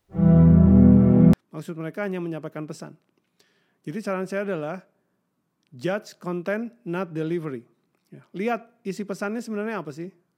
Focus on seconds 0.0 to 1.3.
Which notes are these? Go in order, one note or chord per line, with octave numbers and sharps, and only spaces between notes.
E2 B2 E3 G3
E3 G3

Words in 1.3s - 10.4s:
Maksud mereka hanya menyampaikan pesan. Jadi saran saya adalah judge content, not delivery. Ya, lihat isi pesannya sebenarnya apa sih?